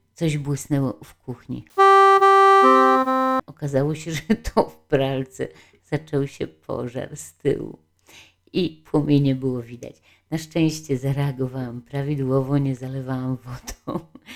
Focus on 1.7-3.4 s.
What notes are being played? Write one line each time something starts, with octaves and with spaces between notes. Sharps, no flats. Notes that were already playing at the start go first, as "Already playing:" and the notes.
G4
G4
C4
C4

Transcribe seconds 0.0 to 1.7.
coś błysnęło w kuchni.